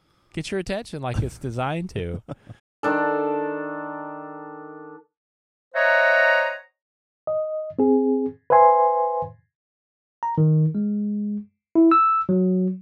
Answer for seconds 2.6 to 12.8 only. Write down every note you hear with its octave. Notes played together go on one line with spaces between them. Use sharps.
D#3 D4 A4
C5 C#5 D#5 E5 F#5 A#5
D#5
C4 G#4
B4 C5 E5 G#5 C6
A#5
D#3
G#3
E4
E6
F#3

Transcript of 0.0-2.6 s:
gets your attention like it's designed to.